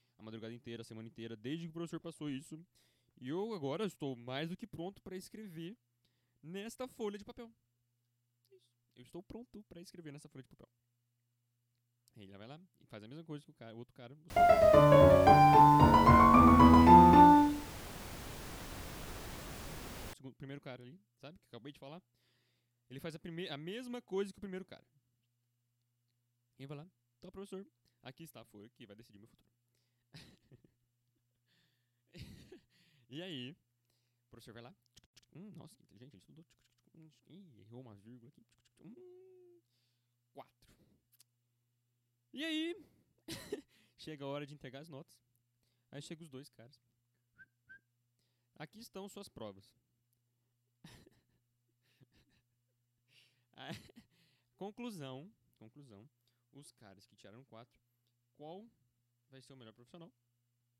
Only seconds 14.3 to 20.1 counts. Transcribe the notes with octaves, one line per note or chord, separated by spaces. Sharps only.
F5
E5
D#5
D3 D5
C#5
F#2
D5
D3 G5
D3 A5
F#1 A#5
B5
F#1 C6
C#6
E2 D6
C#6
E2 B5
B5
F3 A5
D4 A5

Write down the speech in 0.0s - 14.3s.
a madrugada inteira, a semana inteira, desde que o professor passou isso. E eu agora estou mais do que pronto para escrever nesta folha de papel. Isso. Eu estou pronto para escrever nessa folha de papel. Ele vai lá e faz a mesma coisa que o, cara, o outro cara, o